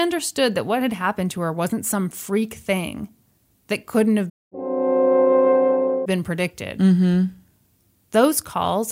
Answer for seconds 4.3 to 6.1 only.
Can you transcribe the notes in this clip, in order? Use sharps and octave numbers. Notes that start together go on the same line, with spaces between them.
G2 F#3 C4 F#4 A4 C5